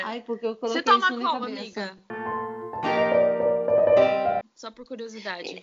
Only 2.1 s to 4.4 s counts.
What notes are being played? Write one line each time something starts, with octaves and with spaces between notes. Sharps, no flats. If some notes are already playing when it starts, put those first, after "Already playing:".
Already playing: A#2 A3 F4 A4
C6
A5
F3 A#3 D#4 G4 A#4 G5
D#5
D5
D5
D5
D#5
D5
G3 C4 G4 D#5
F5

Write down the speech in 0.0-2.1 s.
Ai, porque eu coloquei Você toma isso na qual, amiga?